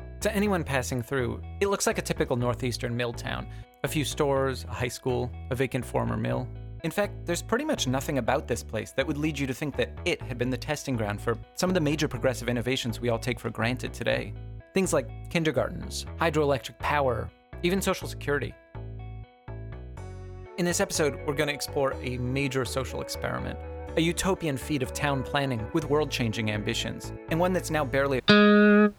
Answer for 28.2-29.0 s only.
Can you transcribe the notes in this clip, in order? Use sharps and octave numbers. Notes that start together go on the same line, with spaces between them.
G#3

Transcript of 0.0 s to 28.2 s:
To anyone passing through, it looks like a typical northeastern mill town a few stores, a high school, a vacant former mill. In fact, there's pretty much nothing about this place that would lead you to think that it had been the testing ground for some of the major progressive innovations we all take for granted today. Things like kindergartens, hydroelectric power, even Social Security. In this episode, we're going to explore a major social experiment, a utopian feat of town planning with world changing ambitions, and one that's now barely